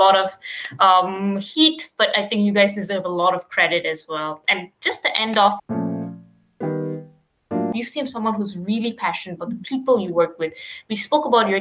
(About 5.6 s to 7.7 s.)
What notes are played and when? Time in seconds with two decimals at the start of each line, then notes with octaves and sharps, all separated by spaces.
5.69 A#2 F3 A3 C#4
6.60 D#3 G3 B3
7.51 A2 F#3 A#3 D4 F4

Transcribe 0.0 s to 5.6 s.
lot of um, heat, but I think you guys deserve a lot of credit as well. And just to end off,